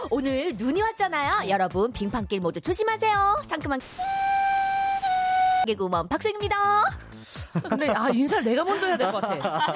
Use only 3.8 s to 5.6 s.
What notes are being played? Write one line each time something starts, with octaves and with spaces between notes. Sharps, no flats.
F#5
G5
G5
F#5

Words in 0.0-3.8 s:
오늘 눈이 왔잖아요. 여러분 빙판길 모두 조심하세요. 상큼한